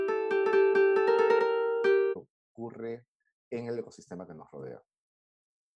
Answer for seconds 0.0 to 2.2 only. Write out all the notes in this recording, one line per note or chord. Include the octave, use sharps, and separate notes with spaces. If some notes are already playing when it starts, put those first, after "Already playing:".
Already playing: E4 G4
A4
G4
A4
G4
G4
A4
A#4
A4
A#4
A#4
G4